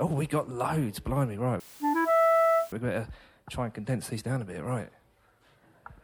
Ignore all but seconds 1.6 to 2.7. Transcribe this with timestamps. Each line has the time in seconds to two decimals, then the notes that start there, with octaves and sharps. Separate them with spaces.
1.83 D4
1.95 E4
2.07 E5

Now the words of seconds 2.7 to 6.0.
Got to try and condense these down a bit, right?